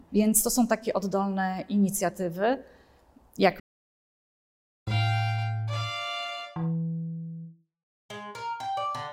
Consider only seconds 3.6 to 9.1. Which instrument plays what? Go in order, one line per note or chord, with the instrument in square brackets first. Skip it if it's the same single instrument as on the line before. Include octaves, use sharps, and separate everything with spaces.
[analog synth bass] A2 [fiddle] F5 G5
[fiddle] D5 F5
[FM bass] E3
[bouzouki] G#3
A#4
G5
D5
D3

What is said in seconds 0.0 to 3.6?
więc to są takie oddolne inicjatywy jak